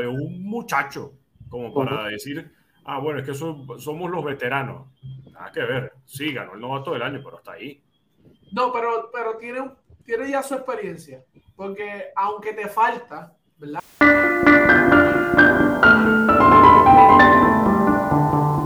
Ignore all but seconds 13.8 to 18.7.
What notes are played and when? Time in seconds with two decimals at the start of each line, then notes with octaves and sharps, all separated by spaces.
14.01 D4 B6
14.24 F4
14.47 D4 B6
14.69 F4 G6
14.92 D4 F6
15.15 F4
15.37 D4 G6
15.60 D4
15.83 A3 F6
16.07 A4
16.29 D5 E6
16.40 C6
16.51 A4 C6
16.63 B5
16.74 A4
16.86 G5
16.97 A4 B5
17.09 C6
17.19 D5 A6
17.42 A3
17.66 G3
17.87 D4
18.11 D3
18.33 D3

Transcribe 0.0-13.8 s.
es un muchacho, como para decir, ah, bueno, es que so- somos los veteranos. Nada que ver. Sí, ganó el novato del año, pero hasta ahí. No, pero, pero tiene, tiene ya su experiencia. Porque aunque te falta, ¿verdad?